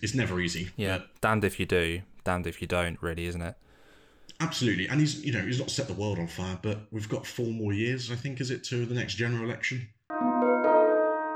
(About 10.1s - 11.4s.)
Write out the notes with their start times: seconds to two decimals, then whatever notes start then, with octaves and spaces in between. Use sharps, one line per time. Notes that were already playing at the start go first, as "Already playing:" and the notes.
Already playing: D#4 F4
10.21 B3
10.42 B4
10.64 D#4 A4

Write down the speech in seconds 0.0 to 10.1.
It's never easy. Yeah, damned if you do, damned if you don't. Really, isn't it? Absolutely, and he's you know he's not set the world on fire, but we've got four more years. I think is it to the next general election?